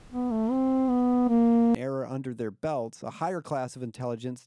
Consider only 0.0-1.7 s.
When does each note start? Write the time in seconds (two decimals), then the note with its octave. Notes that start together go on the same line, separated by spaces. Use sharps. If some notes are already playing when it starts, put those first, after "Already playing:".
0.11 B3
0.31 A3
0.51 C4
0.89 B3
1.29 A#3